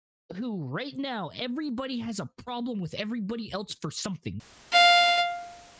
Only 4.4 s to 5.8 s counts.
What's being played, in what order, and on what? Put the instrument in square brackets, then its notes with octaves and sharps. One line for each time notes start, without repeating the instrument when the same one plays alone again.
[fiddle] F5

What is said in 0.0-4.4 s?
who right now everybody has a problem with everybody else for something.